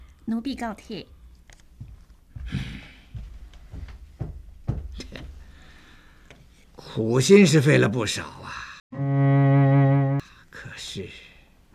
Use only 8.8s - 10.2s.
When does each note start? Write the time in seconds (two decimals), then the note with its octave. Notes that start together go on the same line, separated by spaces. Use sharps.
8.97 C#3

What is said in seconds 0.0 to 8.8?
奴婢告退。苦心是费了不少啊，